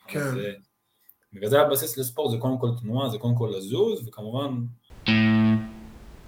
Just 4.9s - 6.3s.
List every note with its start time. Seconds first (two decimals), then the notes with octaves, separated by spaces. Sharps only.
5.08 A2